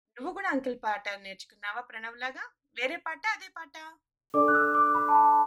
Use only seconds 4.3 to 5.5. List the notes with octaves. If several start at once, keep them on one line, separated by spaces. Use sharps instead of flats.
D4 A4 D5 D6
F#6
E6
D6
B5
A5
B5